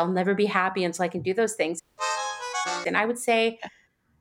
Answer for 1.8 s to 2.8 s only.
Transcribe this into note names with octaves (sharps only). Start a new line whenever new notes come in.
A4 C5 D#5
G#5
B4
F#5 G#5 C#6
F3 D4 F#4